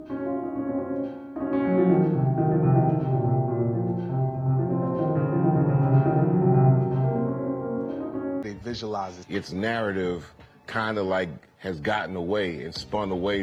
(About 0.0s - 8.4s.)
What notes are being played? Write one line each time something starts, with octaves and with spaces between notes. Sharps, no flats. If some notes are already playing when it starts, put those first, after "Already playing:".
Already playing: D#4
C#4
F4
D#4
C#4
C4
C#4
D#4
C#4
C#4
F#3
F3
D#3
C3
D#3
F3
C3
D#3
C3
A#2
C3
A#2
A#2
F3
C3
C3
C3
F3
C4
C4
D#3
C#3
F3
D#3
C#3
C#3
C3
C#3
D#3
F3
F#3
C3
C3
C3
C3
A#3
C4
C#4
C4
A#3
C#4
D#4
D#4
C#4